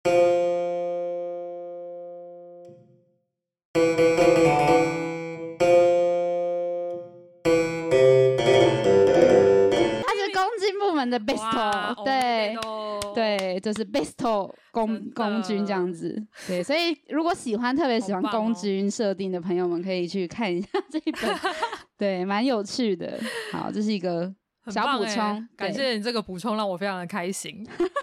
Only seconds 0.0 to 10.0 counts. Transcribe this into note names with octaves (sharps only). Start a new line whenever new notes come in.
F3
E3
E3
F3
E3
E3
D3
D3
E3
F3
E3
C3
A#2
C3
A#2
A2
G2
F2
E2
F2
G2
A#2
A2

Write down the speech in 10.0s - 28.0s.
他是公斤部门的 best，对 对，就是 best 公公军这样子，对，所以如果喜欢特别喜欢公军设定的朋友们，可以去看一下这一本，对，蛮有趣的。好，这是一个小补充，感谢你这个补充，让我非常的开心。